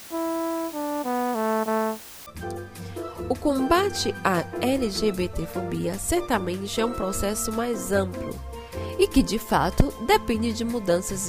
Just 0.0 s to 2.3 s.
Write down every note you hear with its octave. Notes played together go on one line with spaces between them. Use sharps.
E4
D4
B3
A3
A3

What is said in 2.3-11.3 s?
o combate à LGBTfobia certamente é um processo mais amplo e que, de fato, depende de mudanças